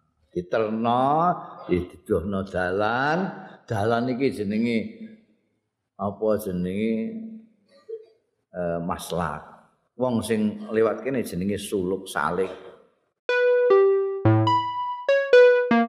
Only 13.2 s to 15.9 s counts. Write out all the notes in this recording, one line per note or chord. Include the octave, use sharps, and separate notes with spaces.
B4
G4
A2
B5
C#5
B4
A#3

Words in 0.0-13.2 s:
Diterno, diduduhno dalan, dalan iki jenenge apa jenenge eh, maslak. Wong sing lewat kene jenenge suluk salik